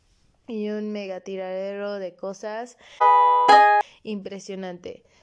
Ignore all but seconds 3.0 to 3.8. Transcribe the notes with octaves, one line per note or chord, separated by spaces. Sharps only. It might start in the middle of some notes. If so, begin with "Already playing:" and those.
Already playing: G#4 B4 D#5
G#4 D#5 G#5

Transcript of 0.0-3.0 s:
Y un mega tiradero de cosas